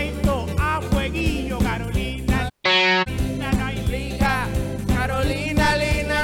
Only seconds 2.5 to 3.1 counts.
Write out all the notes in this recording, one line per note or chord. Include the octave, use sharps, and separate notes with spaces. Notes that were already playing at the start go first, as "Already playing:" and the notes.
F#3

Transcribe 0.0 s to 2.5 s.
ir a fueguillo. Carolina,